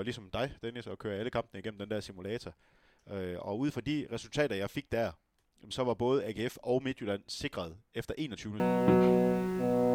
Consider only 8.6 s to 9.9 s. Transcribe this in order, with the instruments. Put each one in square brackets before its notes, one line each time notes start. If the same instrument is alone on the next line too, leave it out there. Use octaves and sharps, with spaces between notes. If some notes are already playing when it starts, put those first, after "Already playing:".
Already playing: [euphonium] B2 [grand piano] F#3
[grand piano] F#3
[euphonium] B2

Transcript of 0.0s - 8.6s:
jo ligesom dig, Dennis, at køre alle kampene igennem den der simulator. Øh, og ud fra de resultater, jeg fik der, så var både AGF og Midtjylland sikret efter 21.